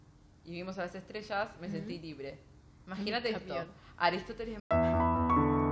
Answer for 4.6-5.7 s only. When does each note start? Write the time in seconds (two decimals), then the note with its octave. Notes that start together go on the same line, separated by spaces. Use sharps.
4.71 E2 E5
4.93 E2
5.00 B5
5.16 E2
5.30 C#6
5.36 D3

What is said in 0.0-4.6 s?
y vimos a las estrellas, me sentí libre. Imagínate esto. Aristóteles